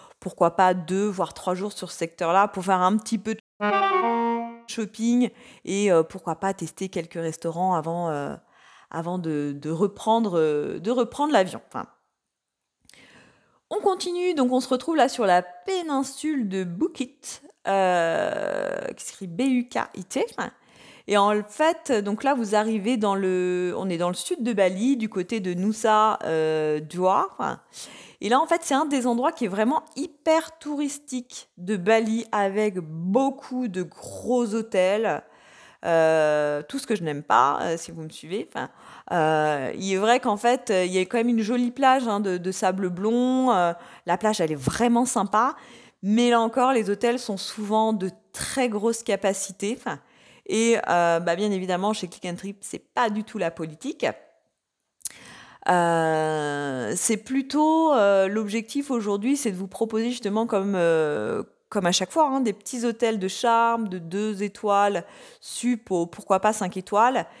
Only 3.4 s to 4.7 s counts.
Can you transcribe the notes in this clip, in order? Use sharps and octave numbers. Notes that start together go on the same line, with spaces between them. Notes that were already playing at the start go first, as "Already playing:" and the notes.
G#3
G4
G4
F#4
A#3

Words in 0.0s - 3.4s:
pourquoi pas deux voire trois jours sur ce secteur-là pour faire un petit peu de